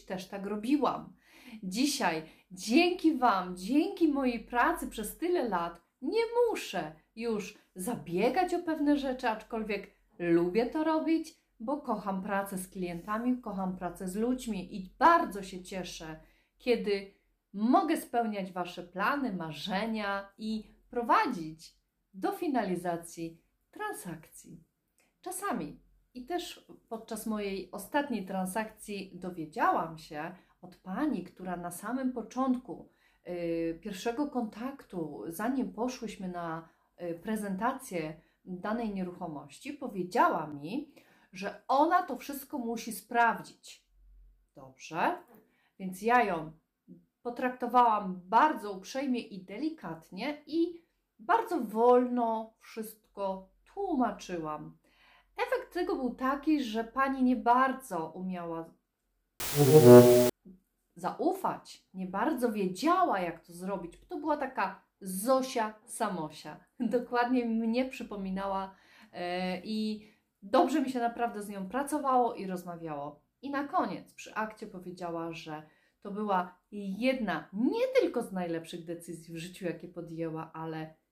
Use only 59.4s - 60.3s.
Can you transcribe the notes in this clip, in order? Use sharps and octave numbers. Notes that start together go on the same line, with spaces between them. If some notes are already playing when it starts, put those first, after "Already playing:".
D3
C3
D#3
B2